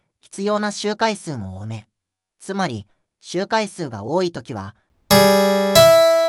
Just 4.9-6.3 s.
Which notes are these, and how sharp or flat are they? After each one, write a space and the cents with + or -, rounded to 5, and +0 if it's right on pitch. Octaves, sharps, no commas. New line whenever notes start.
G3 +0 G#4 +0
E4 +0 E5 +0